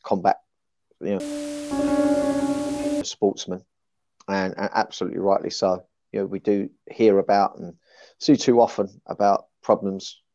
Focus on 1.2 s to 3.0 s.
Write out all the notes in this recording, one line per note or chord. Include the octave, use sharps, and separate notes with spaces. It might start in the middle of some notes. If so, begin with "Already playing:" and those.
Already playing: D4
C#4
D4
C#4
D4
C#4
D4
C#4
D4
C#4
D4
C#4
D4
C#4
D4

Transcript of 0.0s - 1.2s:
combat you know